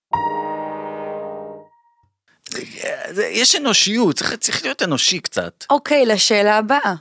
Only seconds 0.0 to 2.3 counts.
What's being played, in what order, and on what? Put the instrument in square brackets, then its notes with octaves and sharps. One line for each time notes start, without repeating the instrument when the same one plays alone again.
[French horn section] G2 D#3 G#3 [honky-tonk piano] A#5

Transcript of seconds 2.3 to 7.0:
יש אנושיות, צריך, צריך להיות אנושי קצת. אוקיי, לשאלה הבאה.